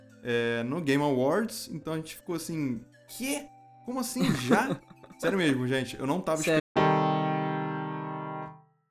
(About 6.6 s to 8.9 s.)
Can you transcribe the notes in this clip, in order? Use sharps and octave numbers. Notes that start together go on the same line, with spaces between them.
C3 D#3 G3 A4